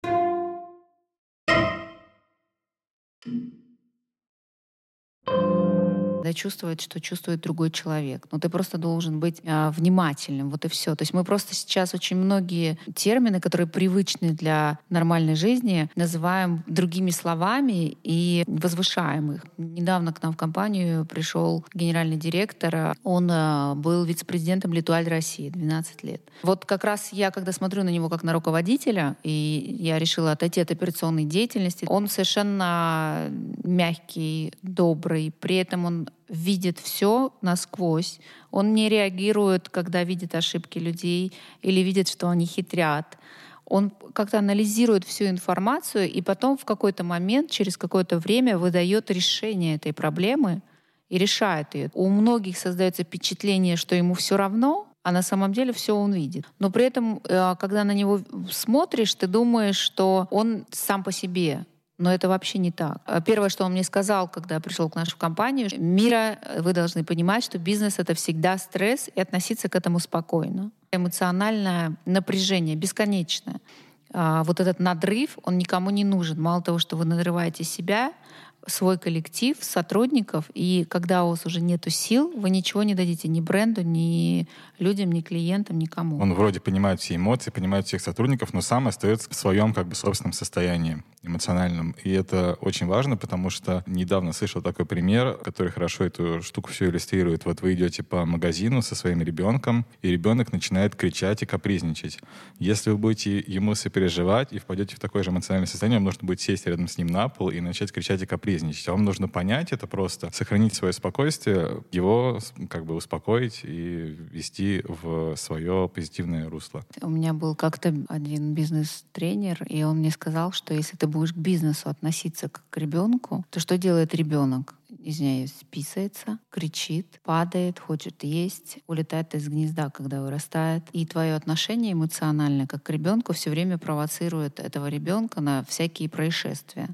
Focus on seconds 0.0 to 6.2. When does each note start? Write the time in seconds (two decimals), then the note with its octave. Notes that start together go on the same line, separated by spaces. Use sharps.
0.04 F4
1.48 D#5 E5 C6
5.28 G2 E3 F3 C5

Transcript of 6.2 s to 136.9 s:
Да, чувствовать, что чувствует другой человек. Но ты просто должен быть э, внимательным, вот и все. То есть мы просто сейчас очень многие термины, которые привычны для нормальной жизни, называем другими словами и возвышаем их. Недавно к нам в компанию пришел генеральный директор. Он э, был вице-президентом Литуаль России 12 лет. Вот как раз я, когда смотрю на него как на руководителя, и я решила отойти от операционной деятельности, он совершенно мягкий, добрый, при этом он видит все насквозь. Он не реагирует, когда видит ошибки людей или видит, что они хитрят. Он как-то анализирует всю информацию и потом в какой-то момент, через какое-то время выдает решение этой проблемы и решает ее. У многих создается впечатление, что ему все равно, а на самом деле все он видит. Но при этом, э, когда на него смотришь, ты думаешь, что он сам по себе но это вообще не так. А первое, что он мне сказал, когда пришел к нашу компанию, Мира, вы должны понимать, что бизнес— это всегда стресс, и относиться к этому спокойно. Эмоциональное напряжение бесконечное. А вот этот надрыв, он никому не нужен. Мало того, что вы надрываете себя, свой коллектив сотрудников, и когда у вас уже нету сил, вы ничего не дадите ни бренду, ни людям, ни клиентам, никому. Он вроде понимает все эмоции, понимает всех сотрудников, но сам остается в своем как бы собственном состоянии эмоциональном. И это очень важно, потому что недавно слышал такой пример, который хорошо эту штуку все иллюстрирует. Вот вы идете по магазину со своим ребенком, и ребенок начинает кричать и капризничать. Если вы будете ему сопереживать и впадете в такое же эмоциональное состояние, вам нужно будет сесть рядом с ним на пол и начать кричать и капризничать. А вам нужно понять это просто, сохранить свое спокойствие, его как бы успокоить и вести в свое позитивное русло. У меня был как-то один бизнес-тренер, и он мне сказал, что если ты будешь к бизнесу относиться как к ребенку, то что делает ребенок? Извиняюсь, писается, кричит, падает, хочет есть, улетает из гнезда, когда вырастает. И твое отношение эмоциональное, как к ребенку, все время провоцирует этого ребенка на всякие происшествия.